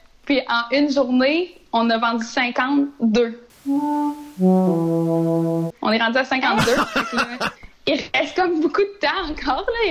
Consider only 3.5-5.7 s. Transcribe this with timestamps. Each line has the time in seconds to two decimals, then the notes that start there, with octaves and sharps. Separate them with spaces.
3.66 C#4
3.77 D4
4.37 F#3
4.67 E3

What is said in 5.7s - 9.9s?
On est rendu à 52. Fait que là, il reste comme beaucoup de temps encore. Là.